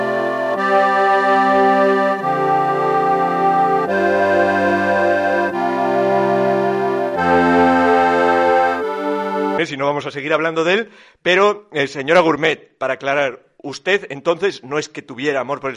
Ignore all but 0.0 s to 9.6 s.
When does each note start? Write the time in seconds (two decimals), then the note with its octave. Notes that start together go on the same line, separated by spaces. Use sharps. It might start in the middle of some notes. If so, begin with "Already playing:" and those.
Already playing: C3 A3 F4 D5
0.55 G3 C4 G4 D5
2.20 D3 F3 C4 G4
3.84 G2 G3 F4 C5
5.50 C3 G3 F4
7.15 F2 F3 C4 A4 C5
8.80 G3 D4 A4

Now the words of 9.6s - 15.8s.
es y no vamos a seguir hablando de él, pero eh, señora Gourmet, para aclarar, usted entonces no es que tuviera amor por el